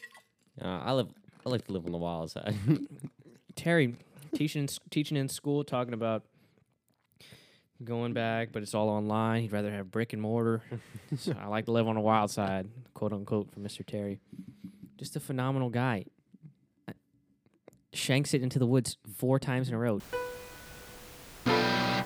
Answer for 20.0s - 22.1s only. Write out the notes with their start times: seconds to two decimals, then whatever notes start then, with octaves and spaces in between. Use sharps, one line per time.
20.13 B4
21.46 B1 G3 B3 F4 A4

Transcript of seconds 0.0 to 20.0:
I live. I like to live on the wild side. Terry teaching teaching in school, talking about going back, but it's all online. He'd rather have brick and mortar. so I like to live on the wild side, quote unquote, from Mr. Terry. Just a phenomenal guy. Uh, Shanks it into the woods four times in a row.